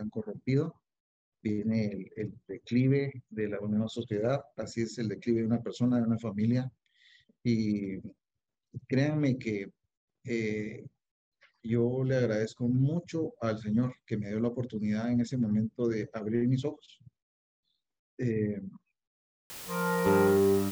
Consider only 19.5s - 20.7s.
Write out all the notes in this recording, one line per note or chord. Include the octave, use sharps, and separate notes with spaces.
F3 A#4
G2 G4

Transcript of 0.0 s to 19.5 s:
han corrompido, viene el, declive de la nueva sociedad, así es el declive de una persona, de una familia, y créanme que eh, yo le agradezco mucho al Señor que me dio la oportunidad en ese momento de abrir mis ojos eh,